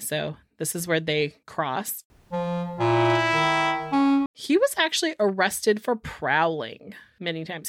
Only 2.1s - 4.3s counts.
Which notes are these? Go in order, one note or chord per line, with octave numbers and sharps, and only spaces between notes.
F3
A#2 E4
D#3
C#4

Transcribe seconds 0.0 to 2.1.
So this is where they cross.